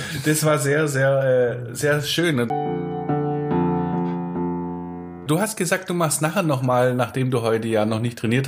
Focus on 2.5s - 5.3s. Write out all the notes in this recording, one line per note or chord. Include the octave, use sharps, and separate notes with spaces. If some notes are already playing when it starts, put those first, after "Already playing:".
Already playing: D3 F#5 G5
F2
D3
F2
F2
F2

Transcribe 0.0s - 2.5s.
das war sehr, sehr, äh, sehr schön.